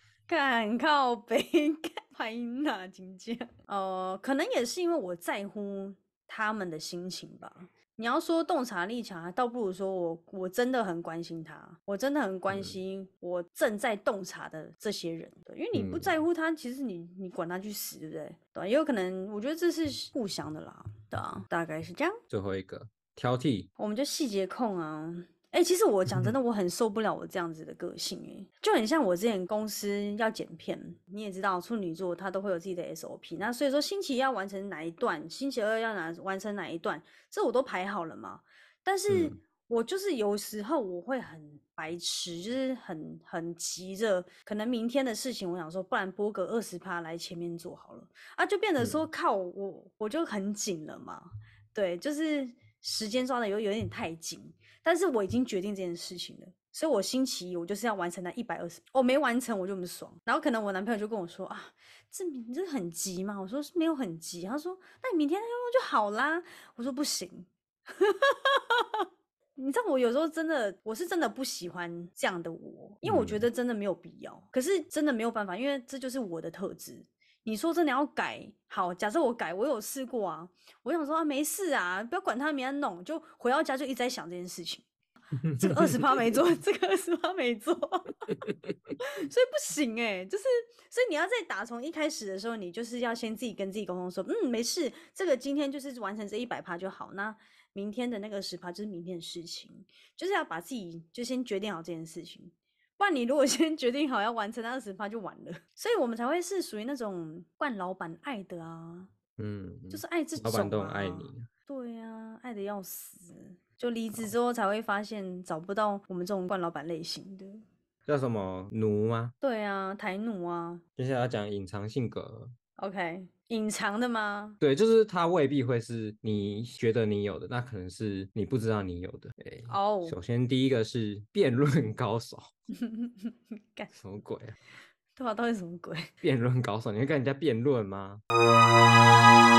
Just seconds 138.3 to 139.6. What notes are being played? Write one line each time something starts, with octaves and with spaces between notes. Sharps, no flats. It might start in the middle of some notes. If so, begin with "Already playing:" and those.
Already playing: A#2 D#6
B5
G#5